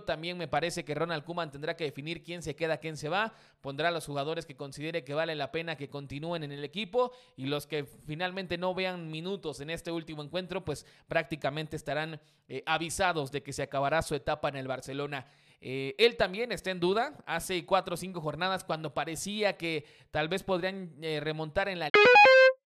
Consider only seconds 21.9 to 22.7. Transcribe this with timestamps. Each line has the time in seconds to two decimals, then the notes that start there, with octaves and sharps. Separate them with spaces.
21.95 G#4
22.05 B4
22.15 G#5
22.25 C5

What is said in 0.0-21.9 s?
También me parece que Ronald Koeman tendrá que definir quién se queda, quién se va. Pondrá a los jugadores que considere que vale la pena que continúen en el equipo y los que finalmente no vean minutos en este último encuentro, pues prácticamente estarán eh, avisados de que se acabará su etapa en el Barcelona. Eh, él también está en duda. Hace cuatro o cinco jornadas, cuando parecía que tal vez podrían eh, remontar en la